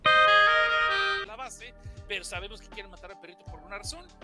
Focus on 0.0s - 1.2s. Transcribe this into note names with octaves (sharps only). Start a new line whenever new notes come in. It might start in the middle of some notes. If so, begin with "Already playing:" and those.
C5 D#5
G#4
A#4
A#4
G4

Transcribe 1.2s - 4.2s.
la base, pero sabemos que quieren matar al perrito por una razón,